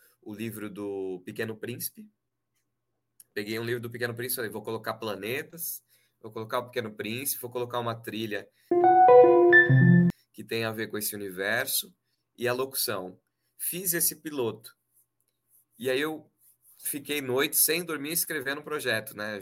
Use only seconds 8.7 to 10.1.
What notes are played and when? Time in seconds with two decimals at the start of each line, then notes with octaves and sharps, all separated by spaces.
8.71 F4
8.84 F#5
9.08 B4
9.24 F4
9.53 A6
9.69 C3
9.81 F3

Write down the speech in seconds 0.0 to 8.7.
o livro do Pequeno Príncipe. Peguei um livro do Pequeno Príncipe, falei, vou colocar planetas, vou colocar o Pequeno Príncipe, vou colocar uma trilha